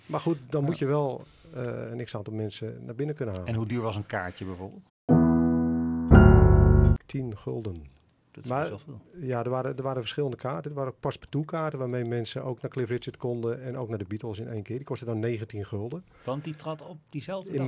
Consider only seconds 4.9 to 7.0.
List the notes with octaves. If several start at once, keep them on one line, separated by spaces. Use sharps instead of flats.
E2 E3 B3
G1 D2 A2 F#3 F6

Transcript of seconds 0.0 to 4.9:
Maar goed, dan moet je wel eh, een x-aantal mensen naar binnen kunnen halen. En hoe duur was een kaartje bijvoorbeeld?